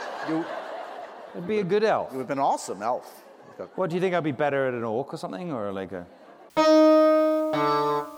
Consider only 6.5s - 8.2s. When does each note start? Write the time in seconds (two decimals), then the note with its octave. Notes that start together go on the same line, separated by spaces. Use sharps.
6.57 D#4
7.53 D3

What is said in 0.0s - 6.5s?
You It'd be a good elf. you have been awesome, Elf. What do you think? I'd be better at an orc or something, or like a?